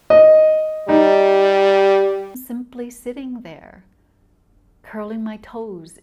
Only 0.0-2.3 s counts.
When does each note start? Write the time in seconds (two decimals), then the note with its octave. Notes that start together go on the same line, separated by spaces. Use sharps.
0.10 D#5
0.89 G3 D#4